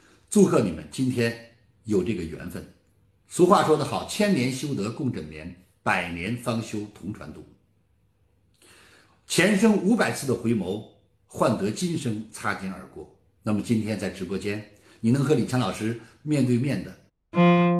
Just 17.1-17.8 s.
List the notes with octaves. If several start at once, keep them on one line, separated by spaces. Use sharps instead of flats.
F3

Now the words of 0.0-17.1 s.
祝贺你们今天有这个缘分。俗话说得好，千年修得共枕眠，百年方休同船渡。前生五百次的回眸，换得今生擦肩而过。那么今天在直播间，你能和李强老师面对面的，